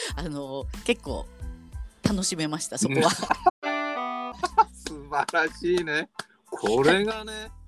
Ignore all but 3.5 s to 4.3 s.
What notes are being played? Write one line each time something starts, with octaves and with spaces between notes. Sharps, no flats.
D4 G4 E5 G5 D6
B3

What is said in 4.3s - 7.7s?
素晴らしいね。これがね、